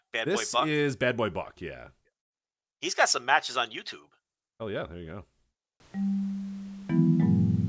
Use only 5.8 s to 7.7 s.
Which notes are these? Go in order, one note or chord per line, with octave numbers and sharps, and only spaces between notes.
G3
D#3 E3 F#3 G#3 B3 E4
G2 A#2 F#3 G#3